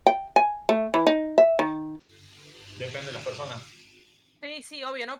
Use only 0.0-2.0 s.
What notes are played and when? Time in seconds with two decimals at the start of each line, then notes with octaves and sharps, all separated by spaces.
0.07 G5
0.36 G#5
0.69 A3
0.94 E3
1.07 D#4
1.38 E5
1.59 D#3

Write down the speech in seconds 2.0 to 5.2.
depende de las personas. Sí, sí, obvio, ¿no?